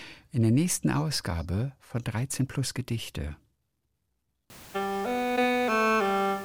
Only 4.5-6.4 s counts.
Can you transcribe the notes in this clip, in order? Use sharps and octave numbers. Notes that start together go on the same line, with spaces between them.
G3
B3
B3
A3
G3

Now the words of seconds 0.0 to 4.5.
in der nächsten Ausgabe von 13 plus Gedichte